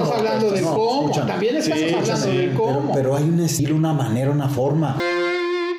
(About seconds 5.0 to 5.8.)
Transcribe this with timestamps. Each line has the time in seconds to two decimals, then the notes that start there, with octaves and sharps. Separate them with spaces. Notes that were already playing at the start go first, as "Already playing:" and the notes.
Already playing: F4 C5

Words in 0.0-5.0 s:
estamos hablando de No, cómo. escúchame. También estás Sí, hablando sí, de sí. cómo. Pero, pero hay un estilo, una manera, una forma.